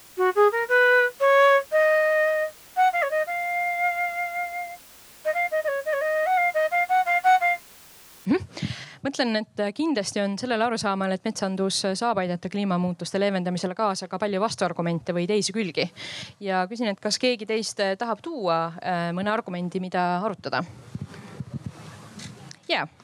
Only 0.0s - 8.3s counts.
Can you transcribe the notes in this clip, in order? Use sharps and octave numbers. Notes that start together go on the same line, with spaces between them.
F#4
G#4
A#4
B4
C#5
D#5
F#5
F5
C#5
D#5
F5
D#5
F5
D#5
D#5
C#5
D#5
C#5
D#5
F#5
F5
D#5
F5
F#5
F5
F#5
F5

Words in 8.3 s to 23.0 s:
mõtlen, et kindlasti on sellel arusaamal, et metsandus saab aidata kliimamuutuste leevendamisele kaasa ka palju vastuargumente või teisi külgi. ja küsin, et kas keegi teist tahab tuua äh, mõne argumendi, mida arutada? ja,